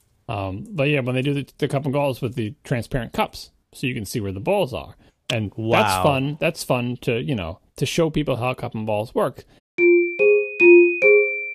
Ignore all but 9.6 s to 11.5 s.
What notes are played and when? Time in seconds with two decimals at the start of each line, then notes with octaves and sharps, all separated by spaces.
9.78 F4 D7
10.19 G#4 C5 D#7
10.60 F4 D#7
11.02 G#4 C5 D7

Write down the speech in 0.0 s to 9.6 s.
Um, but yeah, when they do the, the cup and balls with the transparent cups, so you can see where the balls are, and Wow. that's fun. That's fun to you know to show people how cup and balls work.